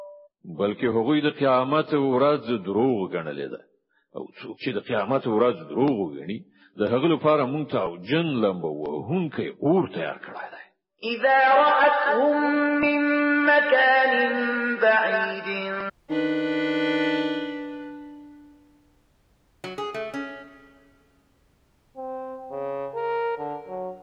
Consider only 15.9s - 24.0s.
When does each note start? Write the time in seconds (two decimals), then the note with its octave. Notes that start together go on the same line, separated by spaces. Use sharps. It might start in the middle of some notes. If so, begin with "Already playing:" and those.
16.10 D#3 D4 B4
19.64 F#3
19.78 G#4
19.94 A3
20.14 C#4
21.97 C4
22.50 C#3
22.95 A#4
23.38 D3
23.68 F#3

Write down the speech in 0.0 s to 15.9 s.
بلکې هغوی د قیامت ورځ دروغ ګڼلې ده. او څوک چې د قیامت ورځ دروغ وګڼي د هغه لپاره مونږ ته او جن لمبه وهونکې اور تیار کړی دی. إذا رأتهم من مكان بعيد